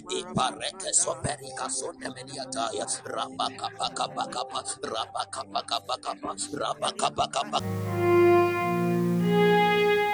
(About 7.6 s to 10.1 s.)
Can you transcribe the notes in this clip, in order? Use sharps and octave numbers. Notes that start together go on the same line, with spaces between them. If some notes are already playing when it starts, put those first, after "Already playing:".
Already playing: G#2 D#3 F#3
F4
A#2 F3
G#4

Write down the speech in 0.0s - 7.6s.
Ipareke soperika sonemeniata rapa kapa kapa kapa. Rapa kapa kapa kapa. Rapa kapa kapa